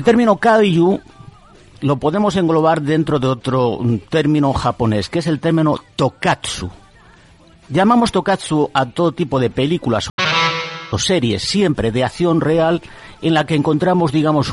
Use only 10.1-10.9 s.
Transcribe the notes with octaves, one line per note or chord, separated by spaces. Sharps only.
F#3
D#3
E3